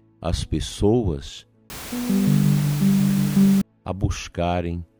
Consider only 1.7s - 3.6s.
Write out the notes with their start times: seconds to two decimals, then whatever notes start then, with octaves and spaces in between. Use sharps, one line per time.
1.92 B3
2.09 G3
2.27 D3
2.45 D3
2.63 D3
2.81 G3
3.00 D3
3.17 D3
3.36 G3